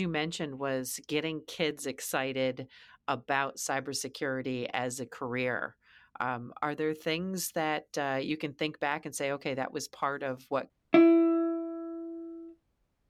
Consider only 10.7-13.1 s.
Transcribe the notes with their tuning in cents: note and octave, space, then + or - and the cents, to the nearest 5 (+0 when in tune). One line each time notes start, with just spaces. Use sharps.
E4 +15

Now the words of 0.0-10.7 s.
you mentioned was getting kids excited about cybersecurity as a career. Um, are there things that uh, you can think back and say, okay, that was part of what